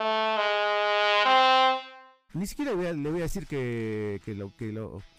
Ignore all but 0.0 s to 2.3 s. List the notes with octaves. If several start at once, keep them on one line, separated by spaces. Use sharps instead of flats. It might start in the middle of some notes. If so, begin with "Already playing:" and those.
Already playing: A3
G#3
C4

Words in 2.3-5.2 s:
Ni siquiera le voy a, decir que, lo, que, lo,